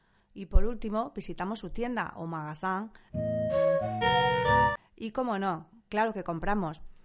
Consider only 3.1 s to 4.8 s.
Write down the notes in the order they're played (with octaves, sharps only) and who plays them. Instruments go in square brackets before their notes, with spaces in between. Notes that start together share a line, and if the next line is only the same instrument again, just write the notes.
[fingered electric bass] E2 A2 [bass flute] D#5
[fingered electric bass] E3 [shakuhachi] C#5
[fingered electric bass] A2 [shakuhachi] F#5
[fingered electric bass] F#1 B1 [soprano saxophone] A#4 [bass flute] B4
[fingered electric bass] C#2 G#2 B2 [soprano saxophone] D5 [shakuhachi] A#5